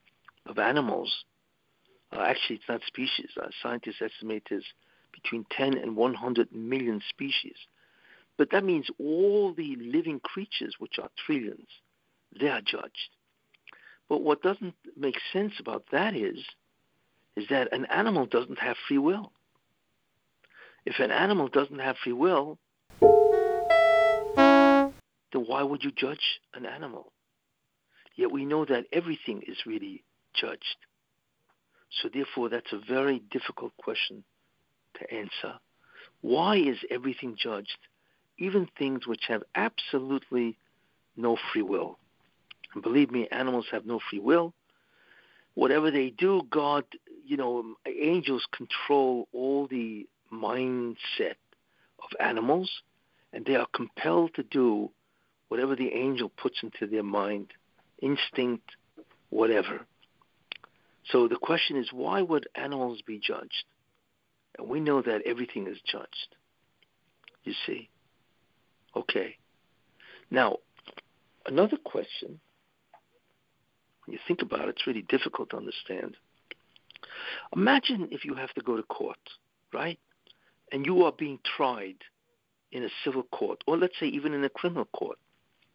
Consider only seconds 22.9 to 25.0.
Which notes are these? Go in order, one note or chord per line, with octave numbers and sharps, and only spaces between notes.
G#4 A4 F5
F#4
E5
C#4 E4